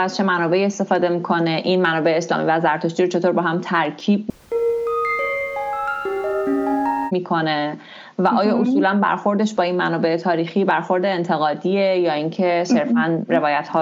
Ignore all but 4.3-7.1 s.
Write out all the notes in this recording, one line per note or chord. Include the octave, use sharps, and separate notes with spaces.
A#4
D#6
C7
C#5
G#5
E6
F6
G4
D#5
C#4
G#5
A#5